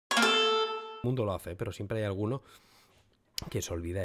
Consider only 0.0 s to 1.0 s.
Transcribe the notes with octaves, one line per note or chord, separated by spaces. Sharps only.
C#5
A#3
A4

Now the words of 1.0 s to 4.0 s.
mundo lo hace, pero siempre hay alguno que se olvida